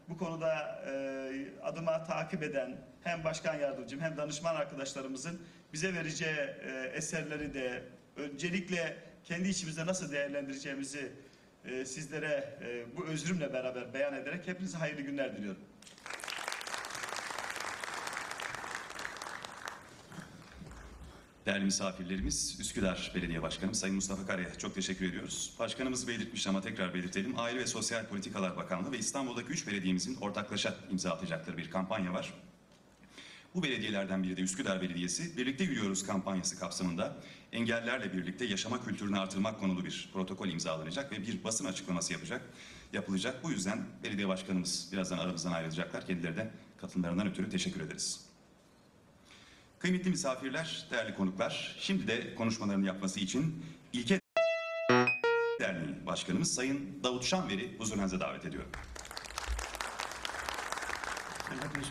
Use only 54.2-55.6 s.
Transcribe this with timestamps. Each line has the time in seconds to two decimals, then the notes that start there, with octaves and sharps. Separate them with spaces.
54.37 E5
54.89 B2
55.07 D#7
55.24 A#4